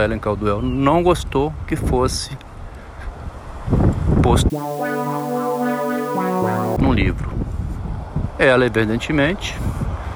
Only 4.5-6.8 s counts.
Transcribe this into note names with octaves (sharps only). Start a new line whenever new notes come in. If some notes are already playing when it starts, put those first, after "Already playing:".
D3
B3
D3
D3
B3
B3
F#3
A2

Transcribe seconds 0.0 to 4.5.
Ellen Caldwell não gostou que fosse posto